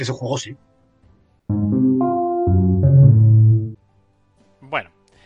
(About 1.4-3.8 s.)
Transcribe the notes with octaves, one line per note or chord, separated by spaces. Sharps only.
G#2
C3
F4
F#2
C#3
A2